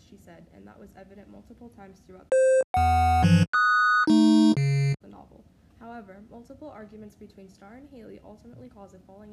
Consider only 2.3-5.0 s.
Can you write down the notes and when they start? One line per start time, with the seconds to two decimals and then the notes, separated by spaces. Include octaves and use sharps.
2.32 C5
2.74 E2 F#5
3.23 G2 E3 F3
3.53 D#6 F#6
4.07 A3 D#4
4.57 C#3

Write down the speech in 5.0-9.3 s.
the novel. However, multiple arguments between Star and Haley ultimately caused a falling